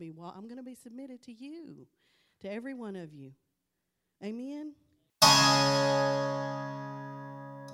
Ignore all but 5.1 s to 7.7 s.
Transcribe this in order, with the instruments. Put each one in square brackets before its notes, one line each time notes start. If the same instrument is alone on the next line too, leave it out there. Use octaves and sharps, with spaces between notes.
[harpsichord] C#3 G#3 C#5 D#5 G#5 A5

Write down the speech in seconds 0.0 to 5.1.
be I'm going to be submitted to you, to every one of you. Amen.